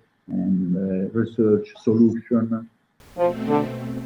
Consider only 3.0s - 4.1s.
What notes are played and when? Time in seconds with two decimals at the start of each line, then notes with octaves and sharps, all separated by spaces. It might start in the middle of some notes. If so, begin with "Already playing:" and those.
3.17 B2 F3 A3 C4
3.48 D3